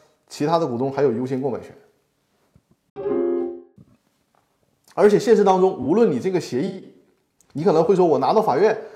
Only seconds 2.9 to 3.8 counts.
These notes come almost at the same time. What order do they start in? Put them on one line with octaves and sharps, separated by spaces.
G4 C#5 G#4 F4 C4